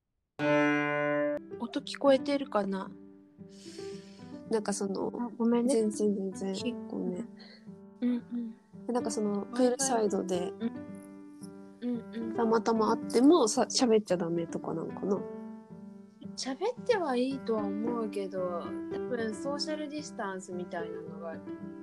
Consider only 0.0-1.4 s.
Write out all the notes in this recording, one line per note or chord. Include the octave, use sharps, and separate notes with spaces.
D3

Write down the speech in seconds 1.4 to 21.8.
音聞こえてるかな？なんかその、ごめんね。全然全然。きごめん。うんうん。でなんかそのプールサイドでうんうん。たまたま会ってもさ喋っちゃダメとかなんかな？喋ってはいいとは思うけど多分ソーシャルディスタンスみたいなのが